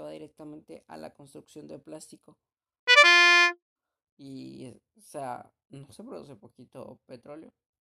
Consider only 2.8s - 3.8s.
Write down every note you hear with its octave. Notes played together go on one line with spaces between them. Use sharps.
B4
D5
F4